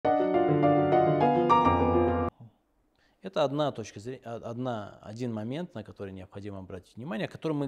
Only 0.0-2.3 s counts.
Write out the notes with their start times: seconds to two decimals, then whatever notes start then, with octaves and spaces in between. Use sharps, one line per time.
0.05 D4 D#5 F#5
0.20 F#3
0.34 F4 D5 F5
0.48 D3
0.62 D4 D5 F5
0.77 F#3
0.92 F4 D#5 F#5
1.06 D3
1.20 B3 F5 G#5
1.35 F3
1.50 F4 A#5 D6
1.65 F2 A#5 D6
1.80 B3
1.94 F3
2.08 F4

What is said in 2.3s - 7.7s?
Это одна точка зрения, одна, один момент, на который необходимо обратить внимание, о котором мы,